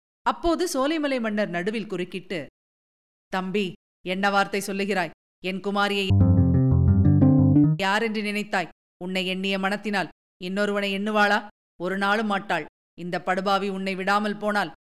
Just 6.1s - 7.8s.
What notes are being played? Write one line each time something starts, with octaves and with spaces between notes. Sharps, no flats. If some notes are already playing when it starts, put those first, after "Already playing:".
Already playing: G2
F2 C4
C3
C3
F2
G2
D3
D3 C4
G2
D4
D#3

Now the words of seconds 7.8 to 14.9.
யாரென்று நினைத்தாய்? உன்னை எண்ணிய மனத்தினால் இன்னொருவனை எண்ணுவாளா? ஒரு நாளும் மாட்டாள். இந்த படுபாவி உன்னை விடாமல் போனால்